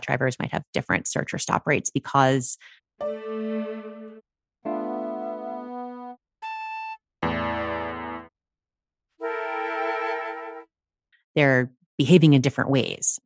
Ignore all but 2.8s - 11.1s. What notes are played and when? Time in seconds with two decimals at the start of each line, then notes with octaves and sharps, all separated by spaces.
3.01 A3 D5
4.65 A3 B3 D4 F4 E5
6.42 A5
7.23 E2 A2 E3 D5
9.20 E4 A4 A#4 G5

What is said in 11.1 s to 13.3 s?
they're behaving in different ways.